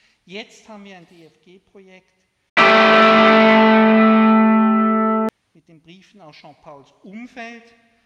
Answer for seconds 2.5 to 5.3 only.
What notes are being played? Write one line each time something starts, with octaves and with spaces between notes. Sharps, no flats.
A3 G4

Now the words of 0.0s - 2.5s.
Jetzt haben wir ein DFG-Projekt